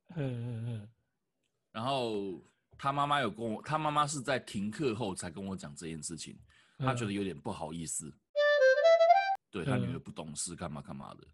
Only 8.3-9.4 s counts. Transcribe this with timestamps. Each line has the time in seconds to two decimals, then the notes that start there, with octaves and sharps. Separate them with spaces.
8.35 D5
8.59 C5
8.75 D5
8.82 E5
8.98 E5
9.07 F5
9.13 G5